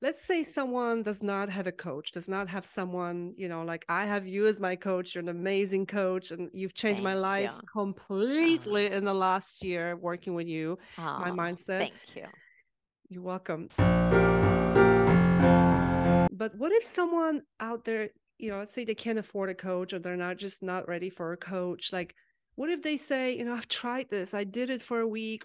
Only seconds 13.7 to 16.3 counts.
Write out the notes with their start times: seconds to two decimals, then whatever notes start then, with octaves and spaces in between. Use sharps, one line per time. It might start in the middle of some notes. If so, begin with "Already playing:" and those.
13.78 A#1
14.11 A#2 A#3 G4 A#4
14.43 A#1
14.75 A#2 A#3 G4 A#4
15.07 F1
15.39 F2 F3
15.72 F1
16.05 F3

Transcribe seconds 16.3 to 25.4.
But what if someone out there, you know, let's say they can't afford a coach or they're not just not ready for a coach, like what if they say, you know, I've tried this, I did it for a week